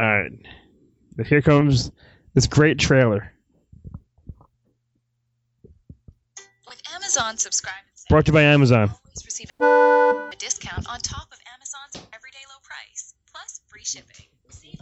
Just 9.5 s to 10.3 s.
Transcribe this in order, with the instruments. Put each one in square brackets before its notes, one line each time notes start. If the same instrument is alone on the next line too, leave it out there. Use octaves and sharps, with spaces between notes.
[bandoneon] D4 B4